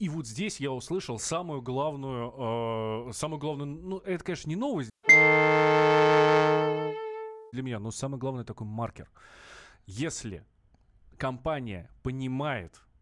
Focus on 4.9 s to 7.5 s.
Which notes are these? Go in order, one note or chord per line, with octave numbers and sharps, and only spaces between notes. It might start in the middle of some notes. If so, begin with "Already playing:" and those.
D#3 A4 C7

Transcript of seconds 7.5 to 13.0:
для меня, но самый главный такой маркер. Если компания понимает,